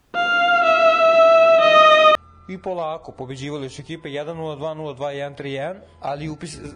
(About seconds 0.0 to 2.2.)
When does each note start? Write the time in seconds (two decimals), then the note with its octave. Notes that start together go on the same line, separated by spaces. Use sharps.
0.15 F5
0.63 E5
1.61 D#5